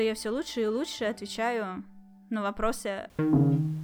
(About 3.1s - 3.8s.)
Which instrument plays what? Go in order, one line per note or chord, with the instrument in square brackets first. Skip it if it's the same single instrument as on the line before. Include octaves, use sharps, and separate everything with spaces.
[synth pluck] D#3
[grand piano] C#3